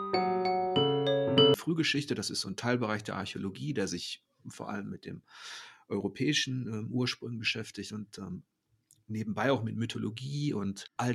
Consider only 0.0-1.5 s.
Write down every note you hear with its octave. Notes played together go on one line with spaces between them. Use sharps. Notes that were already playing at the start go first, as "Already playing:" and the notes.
Already playing: G3 D#6
F#3 F#5
F#5
C#3 A4
C#5
C3
C#3 A4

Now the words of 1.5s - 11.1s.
Frühgeschichte. Das ist so ein Teilbereich der Archäologie, der sich vor allem mit dem europäischen ähm, Ursprung beschäftigt. Und ähm, nebenbei auch mit Mythologie und all